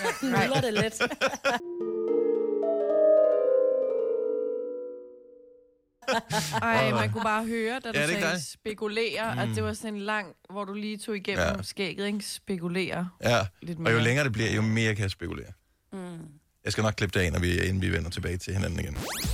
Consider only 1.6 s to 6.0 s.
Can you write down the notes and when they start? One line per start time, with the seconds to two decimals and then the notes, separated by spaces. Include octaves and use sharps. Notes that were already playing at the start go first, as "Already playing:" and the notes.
Already playing: F4
1.80 A3 A4
2.08 D4 A#4
2.35 G#4 A#4
2.62 G#4 E5
2.80 D5
2.90 D#4 D#5
3.17 G#4 C5
3.24 B4
3.32 C5
3.44 D#4
3.71 C4
3.82 A4
3.90 A#4
3.99 B3 B4
4.26 D4
4.53 F#4